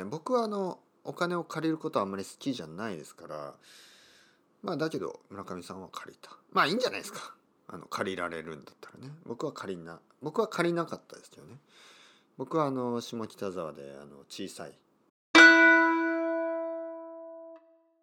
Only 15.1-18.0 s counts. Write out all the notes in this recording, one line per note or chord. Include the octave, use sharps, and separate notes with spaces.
E4 F#6